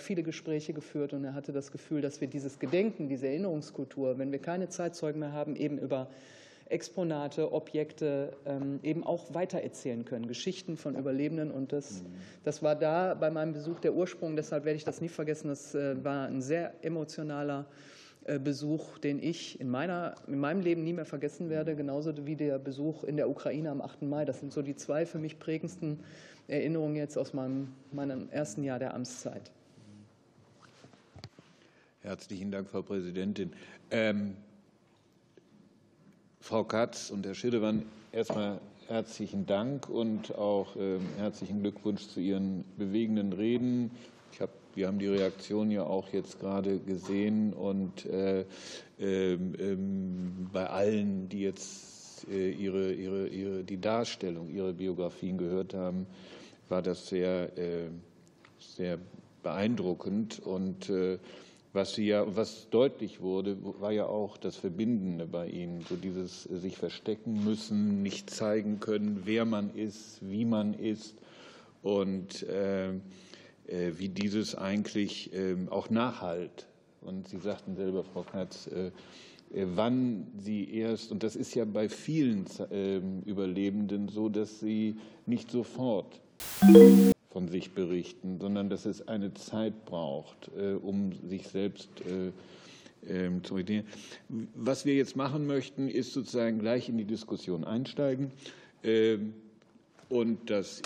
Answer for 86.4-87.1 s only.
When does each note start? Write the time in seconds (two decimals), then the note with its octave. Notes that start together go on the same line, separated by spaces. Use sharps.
86.62 G3
86.69 E4
86.75 A#4
86.81 C4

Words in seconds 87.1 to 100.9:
von sich berichten, sondern dass es eine Zeit braucht, äh, um sich selbst äh, ähm, zu orientieren. Was wir jetzt machen möchten, ist sozusagen gleich in die Diskussion einsteigen ähm, und dass